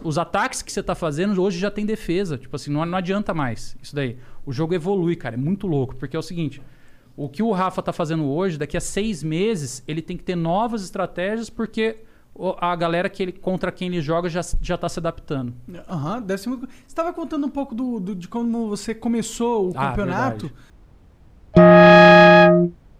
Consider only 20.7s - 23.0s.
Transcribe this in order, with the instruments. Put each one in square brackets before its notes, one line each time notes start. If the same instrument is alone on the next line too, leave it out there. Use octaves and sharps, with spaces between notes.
[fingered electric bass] F3 [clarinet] D#5 [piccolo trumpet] G#5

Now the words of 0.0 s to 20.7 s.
Os ataques que você tá fazendo hoje já tem defesa. Tipo assim, não, não adianta mais isso daí. O jogo evolui, cara. É muito louco. Porque é o seguinte: o que o Rafa tá fazendo hoje, daqui a seis meses, ele tem que ter novas estratégias, porque a galera que ele, contra quem ele joga já, já tá se adaptando. Aham, deve ser muito. Você estava contando um pouco do, do- de como você começou o Ah, campeonato.